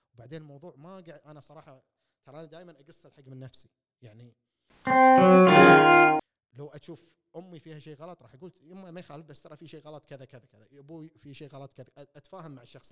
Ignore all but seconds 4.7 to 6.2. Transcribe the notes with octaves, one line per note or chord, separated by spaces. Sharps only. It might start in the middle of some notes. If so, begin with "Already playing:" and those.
C4
F#3
D#3 F4
C#3
D#3
F4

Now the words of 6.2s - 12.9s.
لو أشوف أمي فيها شيء غلط راح أقول يما ما يخالف بس ترى في شيء غلط كذا كذا كذا أبوي في شيء غلط كذا. أتفاهم مع الشخص